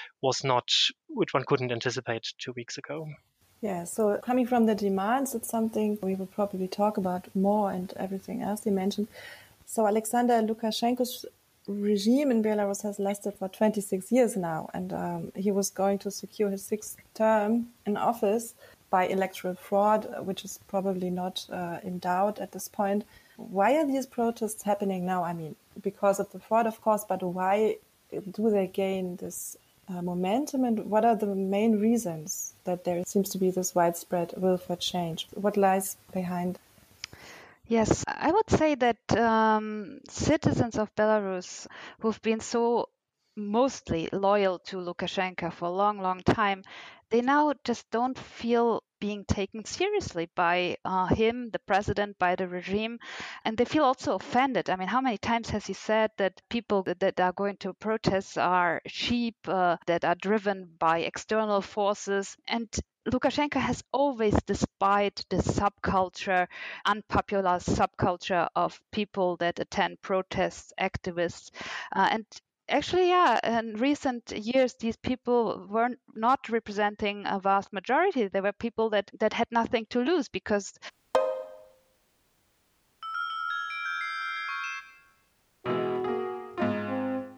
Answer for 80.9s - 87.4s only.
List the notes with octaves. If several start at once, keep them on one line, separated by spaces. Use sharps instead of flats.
C5 D#5
E6
F6
E6
G#6
D7
G6
C7
F6
G#6
C#6
E7
B2 E3 G#3 F#4
A#3 G#4
G#2 D#4 F4
C4